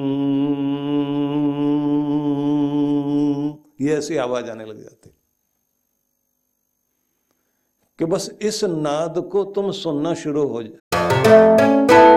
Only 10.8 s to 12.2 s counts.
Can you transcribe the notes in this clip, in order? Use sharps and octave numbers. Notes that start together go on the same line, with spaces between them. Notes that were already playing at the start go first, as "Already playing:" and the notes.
F2
C3
F2 A3
C#4
B3 E4 A4